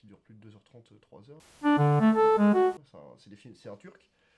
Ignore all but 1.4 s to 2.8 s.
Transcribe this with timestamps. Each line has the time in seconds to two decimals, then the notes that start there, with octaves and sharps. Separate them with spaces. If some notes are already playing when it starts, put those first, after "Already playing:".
1.64 D4
1.78 D3
2.01 A3
2.16 A4
2.38 G#3
2.54 F#4